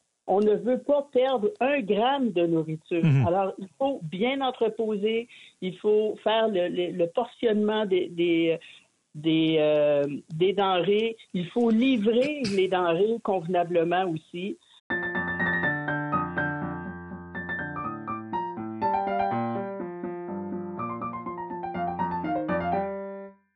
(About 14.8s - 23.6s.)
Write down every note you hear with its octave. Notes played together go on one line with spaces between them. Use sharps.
F3 A6
A6
F2 A6
A6
F2 A#6
A6
A#6
D3 A6
D3 G6
F2 D#6
D3 G6
F2
F2
F2
F2 A6
A6
D3 G6
D6
A2 D#6
A2 D6
F3 A#5
A2
G3 A5
G5
G3 F5
G5
A#2
G3
F3
F3
G2
F3
A#2 D6
C6
F3 D6
C6
F3 C6
A#5
F3 A5
G5
F2 F5
G5
F2 A#5
A5
D#3 F5
C5
F2 D5
F5
G3 G5